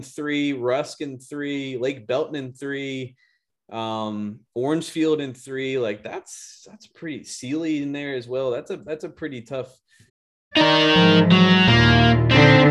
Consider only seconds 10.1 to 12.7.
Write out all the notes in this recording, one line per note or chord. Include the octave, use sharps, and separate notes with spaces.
D#4 A#4 D5
G#2 E3 F3 G#3
F#3
D#2 A#2 A#3 E4 F4
D3 C4 D4 D#4